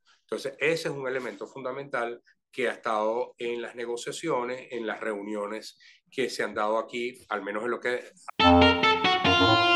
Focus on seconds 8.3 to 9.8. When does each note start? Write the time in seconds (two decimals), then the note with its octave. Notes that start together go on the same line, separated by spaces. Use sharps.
8.40 F2 A4
8.62 A#4
8.84 A4
9.05 F#4
9.26 F#2 F4
9.40 F#2
9.46 A2